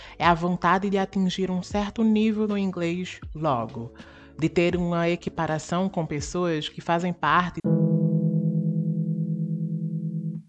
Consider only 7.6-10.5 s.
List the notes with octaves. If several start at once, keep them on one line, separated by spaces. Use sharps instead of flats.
D#3 E3 G#3